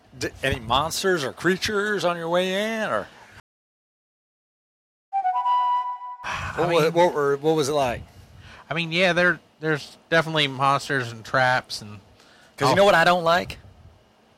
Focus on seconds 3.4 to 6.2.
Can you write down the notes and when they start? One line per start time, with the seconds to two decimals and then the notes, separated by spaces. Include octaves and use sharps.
5.13 G5
5.24 F#5
5.34 B5
5.44 B5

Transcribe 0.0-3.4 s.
d- any monsters or creatures on your way in, or